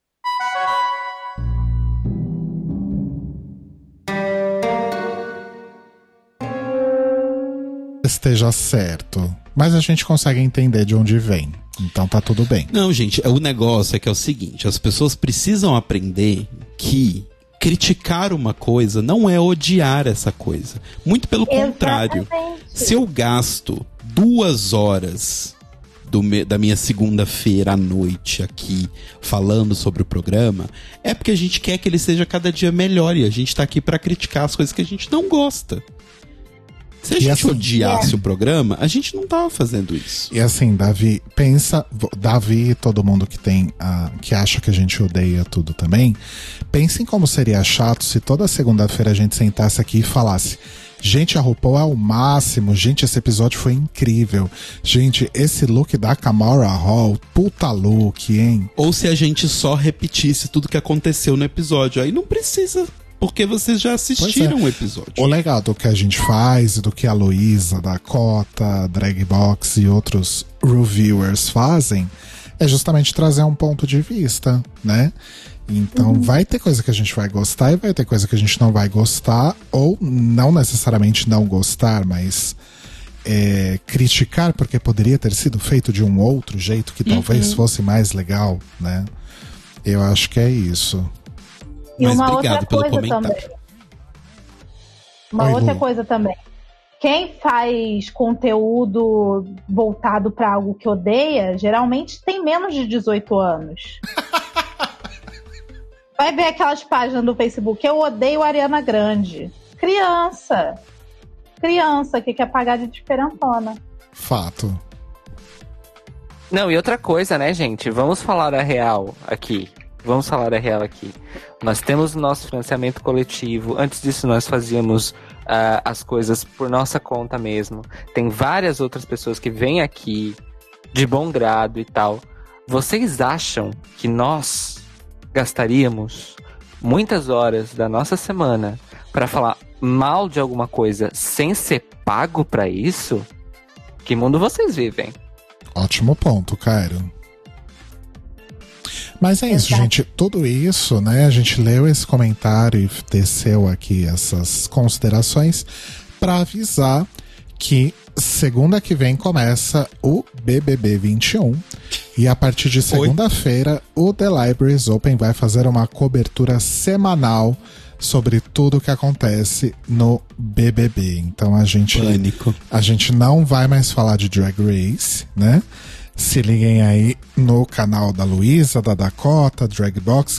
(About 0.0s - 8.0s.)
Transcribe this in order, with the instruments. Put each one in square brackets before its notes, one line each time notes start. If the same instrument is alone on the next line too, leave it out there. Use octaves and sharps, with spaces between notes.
[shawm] B5
F#5
C#5
B5
[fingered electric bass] A#1
G#1 B2 E3 G3
F2 G3 C#4
C2 F2 D3
[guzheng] G3
A#3
F#4
[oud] C4 C#4